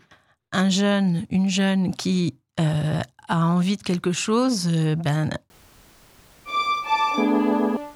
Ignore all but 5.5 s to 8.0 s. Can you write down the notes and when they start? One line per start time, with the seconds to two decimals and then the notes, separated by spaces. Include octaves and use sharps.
6.50 D6
6.87 A5 D6
7.18 A3 B3 D4 G#4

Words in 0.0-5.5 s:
un jeune, une jeune qui euh, a envie de quelque chose, euh, ben